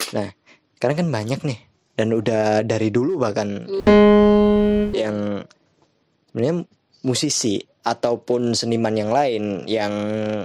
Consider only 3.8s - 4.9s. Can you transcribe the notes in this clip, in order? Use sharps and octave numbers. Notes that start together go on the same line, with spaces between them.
G#3